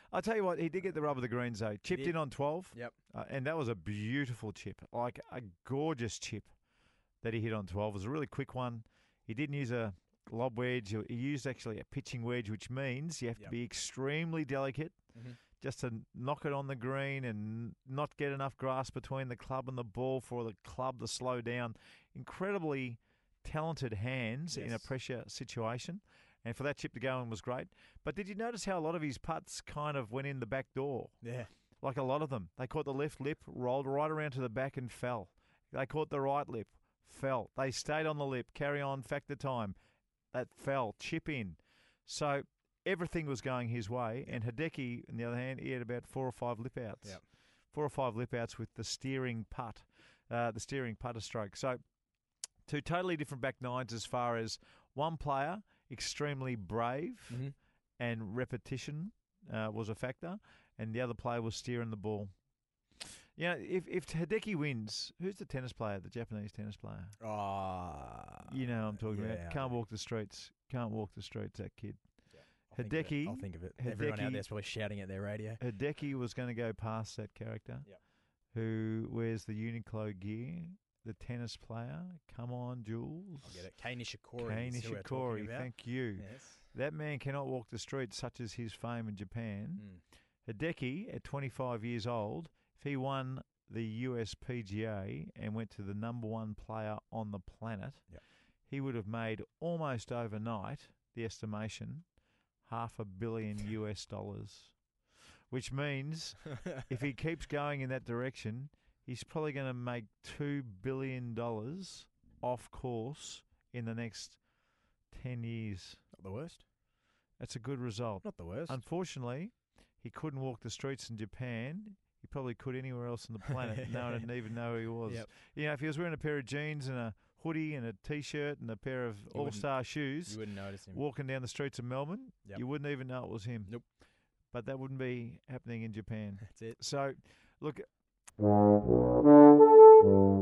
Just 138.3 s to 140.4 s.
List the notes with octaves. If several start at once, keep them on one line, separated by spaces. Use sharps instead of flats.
G#2
B1
D3
A4
G2